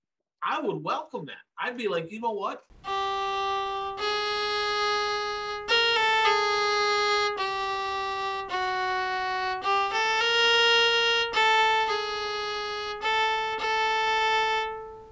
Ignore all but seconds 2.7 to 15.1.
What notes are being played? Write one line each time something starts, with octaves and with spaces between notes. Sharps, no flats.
G4
G#4
A#4
A4
G#4
G4
F#4
G4
A4
A#4
A4
G#4
A4
A4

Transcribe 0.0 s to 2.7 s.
I would welcome that. I'd be like, you know what?